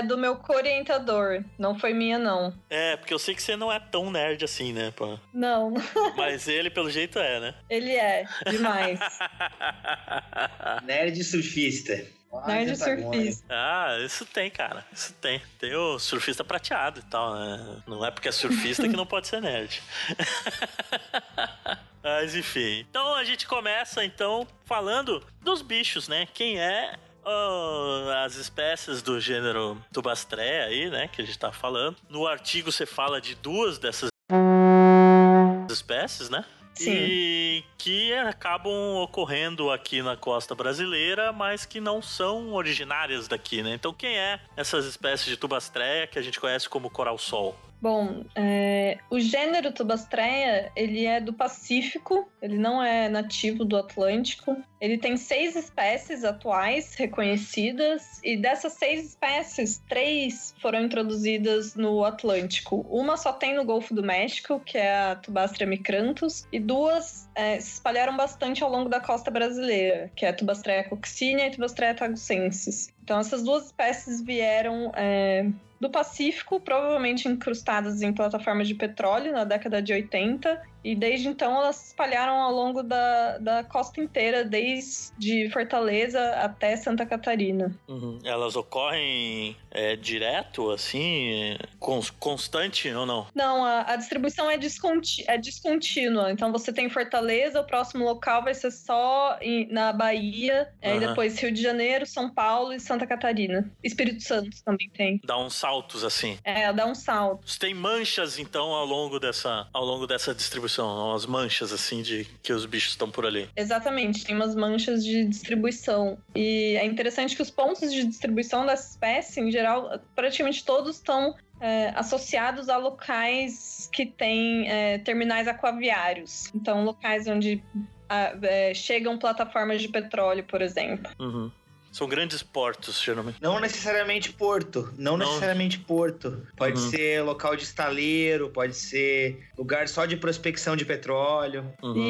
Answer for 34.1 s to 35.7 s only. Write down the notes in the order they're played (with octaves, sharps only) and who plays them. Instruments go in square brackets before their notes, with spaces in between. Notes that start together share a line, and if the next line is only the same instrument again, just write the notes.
[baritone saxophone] F#3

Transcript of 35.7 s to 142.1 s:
espécies, né? Sim. E que acabam ocorrendo aqui na costa brasileira, mas que não são originárias daqui, né? Então, quem é essas espécies de tubastreia que a gente conhece como coral-sol? Bom, é, o gênero Tubastreia, ele é do Pacífico, ele não é nativo do Atlântico. Ele tem seis espécies atuais reconhecidas, e dessas seis espécies, três foram introduzidas no Atlântico. Uma só tem no Golfo do México, que é a Tubastrea micranthus, e duas é, se espalharam bastante ao longo da costa brasileira, que é a Tubastrea coccinea e Tubastrea tagucensis. Então, essas duas espécies vieram é, do Pacífico, provavelmente incrustadas em plataformas de petróleo na década de 80, e desde então elas se espalharam ao longo da, da costa inteira, desde Fortaleza até Santa Catarina. Uhum. Elas ocorrem é, direto, assim, constante ou não? Não, a, a distribuição é, desconti é descontínua. Então você tem Fortaleza, o próximo local vai ser só em, na Bahia, uhum. e depois Rio de Janeiro, São Paulo e Santa Catarina. Espírito Santo também tem. Dá uns saltos assim. É, dá uns saltos. Tem manchas então ao longo dessa, ao longo dessa distribuição distribuição, umas manchas assim de que os bichos estão por ali. Exatamente, tem umas manchas de distribuição. E é interessante que os pontos de distribuição dessa espécie, em geral, praticamente todos estão é, associados a locais que têm é, terminais aquaviários. Então, locais onde a, é, chegam plataformas de petróleo, por exemplo. Uhum. São grandes portos, geralmente. Não necessariamente porto. Não, não. necessariamente porto. Pode uhum. ser local de estaleiro, pode ser lugar só de prospecção de petróleo. Uhum.